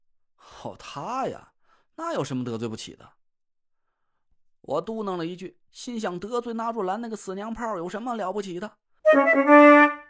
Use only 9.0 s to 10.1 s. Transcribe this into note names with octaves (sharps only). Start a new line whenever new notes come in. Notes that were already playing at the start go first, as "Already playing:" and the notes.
D#5
C#4
E5
C#4
D4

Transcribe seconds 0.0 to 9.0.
哦，他呀，那有什么得罪不起的？”我嘟囔了一句，心想得罪纳若兰那个死娘炮有什么了不起的？